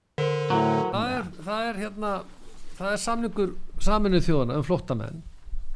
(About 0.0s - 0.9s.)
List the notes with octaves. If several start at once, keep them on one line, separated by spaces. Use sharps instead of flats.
D3 A#4 C5
A2 F#3